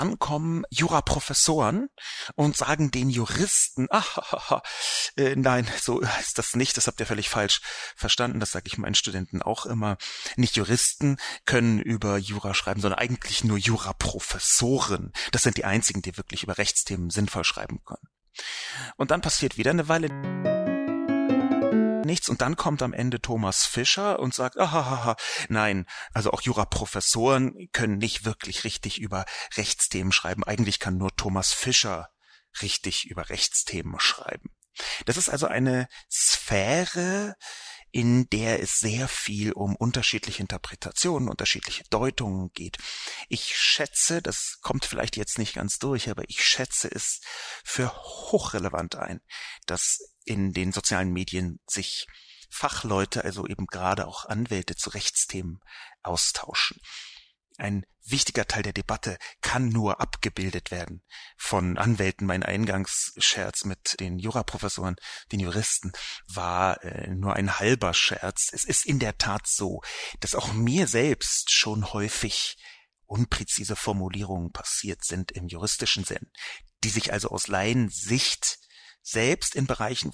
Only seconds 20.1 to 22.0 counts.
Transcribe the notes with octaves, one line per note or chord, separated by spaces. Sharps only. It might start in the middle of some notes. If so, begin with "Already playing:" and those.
Already playing: C#3
F#3
E4 D#5
C#4
E4
C#4
C4 C5
F#5
E4 F#5
C#5
A3 F#4